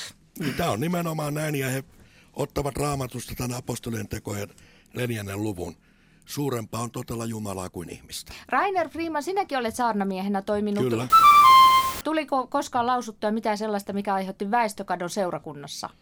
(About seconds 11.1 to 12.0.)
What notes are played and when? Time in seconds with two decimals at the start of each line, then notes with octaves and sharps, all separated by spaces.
11.12 E6
11.23 D6
11.33 D6
11.43 C6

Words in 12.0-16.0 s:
Tuliko koskaan lausuttua mitään sellaista, mikä aiheutti väestökadon seurakunnassa?